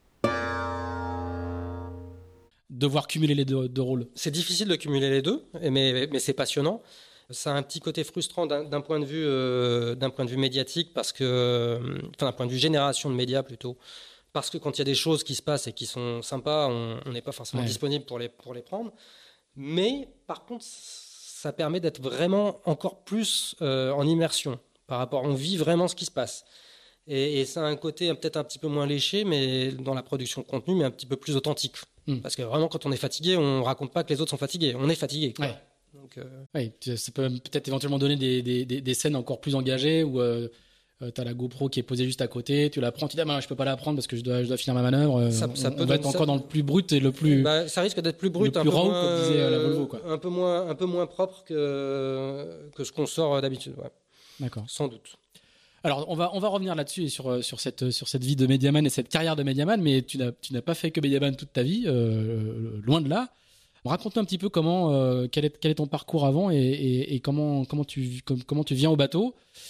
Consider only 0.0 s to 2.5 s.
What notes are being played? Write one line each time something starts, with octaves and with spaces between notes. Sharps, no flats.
F2 A#2 D5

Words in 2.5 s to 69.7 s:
devoir cumuler les deux, deux rôles? C'est difficile de cumuler les deux, mais, mais c'est passionnant. Ça a un petit côté frustrant d'un point de vue euh, d'un point de vue médiatique parce que euh, enfin d'un point de vue génération de médias plutôt parce que quand il y a des choses qui se passent et qui sont sympas, on on n'est pas forcément Ouais. disponible pour les pour les prendre. Mais par contre, ça permet d'être vraiment encore plus euh, en immersion par rapport. On vit vraiment ce qui se passe. Et, et ça a un côté peut-être un petit peu moins léché, mais dans la production de contenu, mais un petit peu plus authentique. Hmm. Parce que vraiment, quand on est fatigué, on raconte pas que les autres sont fatigués. On est fatigué. quoi. Ouais. Donc, euh, Oui, ça peut peut-être éventuellement donner des, des, des, des scènes encore plus engagées où euh, euh, t'as la GoPro qui est posée juste à côté, tu la prends, tu dis ah ben je peux pas la prendre parce que je dois je dois finir ma manœuvre. euh, Ça- on, ça on peut va donner être encore ça. dans le plus brut et le plus. bah, ça risque d'être plus brut, le un plus peu raw, moins, comme disait, euh, la Volvo, quoi. un peu moins, un peu moins propre que que ce qu'on sort d'habitude. Ouais, D'accord. sans doute. Alors on va on va revenir là-dessus et sur euh, sur cette sur cette vie de médiaman et cette carrière de médiaman, mais tu n'as tu n'as pas fait que médiaman toute ta vie, euh, loin de là. Raconte-nous un petit peu comment euh, quel est quel est ton parcours avant et, comment comment tu com- comment tu viens au bateau.